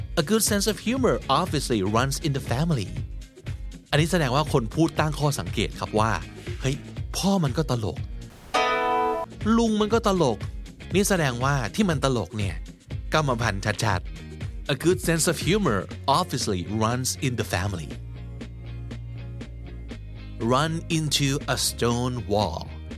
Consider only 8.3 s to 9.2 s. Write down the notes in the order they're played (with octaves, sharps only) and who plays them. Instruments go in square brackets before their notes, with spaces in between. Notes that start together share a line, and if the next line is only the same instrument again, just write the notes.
[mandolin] B3 E4 A4 D#5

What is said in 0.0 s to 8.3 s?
a good sense of humor obviously runs in the family อันนี้แสดงว่าคนพูดตั้งข้อสังเกตครับว่าเฮ้ยพ่อมันก็ตลก